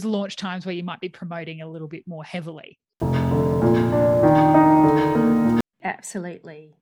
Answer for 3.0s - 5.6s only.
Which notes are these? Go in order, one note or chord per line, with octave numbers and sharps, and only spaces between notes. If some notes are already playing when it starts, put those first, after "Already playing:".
F1
D3
A#2
D4
D#3
D#4
D3
A#3
A#2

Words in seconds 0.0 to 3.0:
launch times where you might be promoting a little bit more heavily.